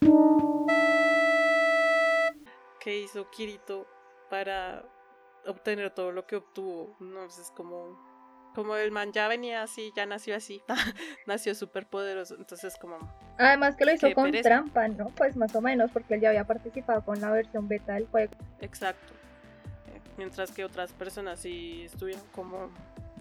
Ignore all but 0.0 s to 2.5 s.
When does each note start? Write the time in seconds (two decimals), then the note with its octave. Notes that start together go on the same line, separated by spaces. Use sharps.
0.02 D4 D#4
0.39 D#4
0.68 E5